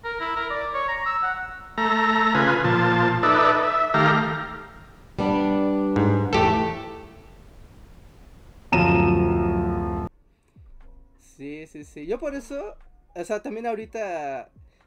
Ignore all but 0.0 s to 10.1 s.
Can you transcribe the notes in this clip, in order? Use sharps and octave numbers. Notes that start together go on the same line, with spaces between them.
A#4
E4
A#4
D5
C#5
A#5
E6
F#5
A3 A#5
C#3 F4 B4 G#5
A#2 F3 A5
D#4 A4 B4 D5 E5
E5
D#3 A3 G4 F5 A#5
G3 B3 D4
G#2
E2 A2 A3 G4 A4
D1 F#2 F3 A#5 D#7 E7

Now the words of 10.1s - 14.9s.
sí, sí, sí. Yo por eso, o sea, también ahorita